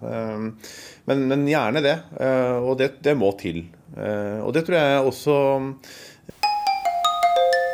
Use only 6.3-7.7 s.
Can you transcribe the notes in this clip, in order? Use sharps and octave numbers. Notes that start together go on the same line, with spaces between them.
G#5
G5
F5
D#6
F5
C5
A6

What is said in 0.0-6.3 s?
Ehm, men, men, gjerne det. Eh, og det, det, må til. Eh, og det tror jeg også